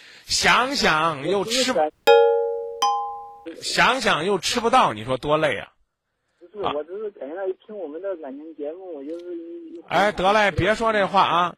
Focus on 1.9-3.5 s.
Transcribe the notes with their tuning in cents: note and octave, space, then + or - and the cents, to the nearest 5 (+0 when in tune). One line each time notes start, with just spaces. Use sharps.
A#4 +0 C#5 +15 G#5 +0
G#5 -30 C6 -20